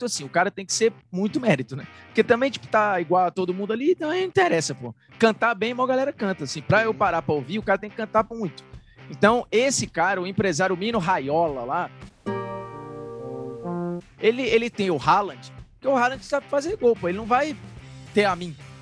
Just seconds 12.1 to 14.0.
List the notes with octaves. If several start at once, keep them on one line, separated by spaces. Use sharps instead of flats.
A#2 G3 A#3 G4 D5
D3
C3
F3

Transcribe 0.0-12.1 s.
assim, o cara tem que ser muito mérito, né? Porque também, tipo, tá igual a todo mundo ali, então não interessa, pô. Cantar bem, a galera canta, assim. Pra eu parar pra ouvir, o cara tem que cantar muito. Então, esse cara, o empresário Mino Raiola lá,